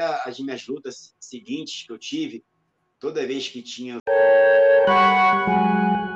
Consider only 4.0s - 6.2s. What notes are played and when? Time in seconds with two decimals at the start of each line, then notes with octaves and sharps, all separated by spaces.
4.07 A4 A#4 C#5 G5
4.87 G3 F#5 B5 C#6 F#6
5.47 F#3 G#3 F#5 G#5